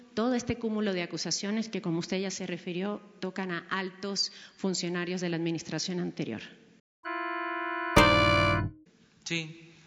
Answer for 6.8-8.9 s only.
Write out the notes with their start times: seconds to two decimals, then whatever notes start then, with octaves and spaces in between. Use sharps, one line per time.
7.04 E4 F4 F#6
7.96 D#1 G2 E3 D#4 C5 D5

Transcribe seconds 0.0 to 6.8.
todo este cúmulo de acusaciones que, como usted ya se refirió, tocan a altos funcionarios de la administración anterior.